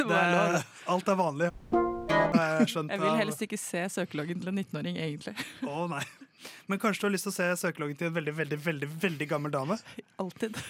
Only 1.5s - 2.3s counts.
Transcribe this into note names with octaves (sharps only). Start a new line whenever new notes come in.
A#3 F4
D2 E3 G#3 D4 E4 D#5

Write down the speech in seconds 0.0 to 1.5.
Det var lov. er, alt er vanlig,